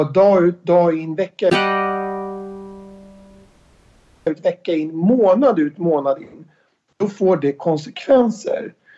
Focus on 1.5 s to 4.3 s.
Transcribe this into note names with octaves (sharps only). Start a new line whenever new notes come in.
G3 G4 D#5 F#5